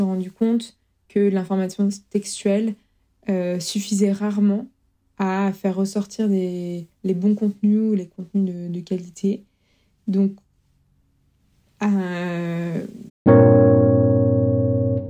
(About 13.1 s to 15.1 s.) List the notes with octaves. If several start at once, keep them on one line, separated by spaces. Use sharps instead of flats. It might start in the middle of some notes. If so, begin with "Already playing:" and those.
G2 A#2 C4 A#4 C#5